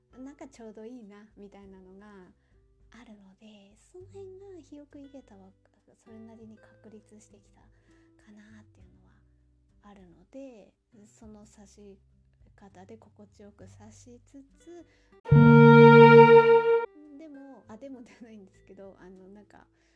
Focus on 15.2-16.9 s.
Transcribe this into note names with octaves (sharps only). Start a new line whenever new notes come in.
D3 A#3 A#4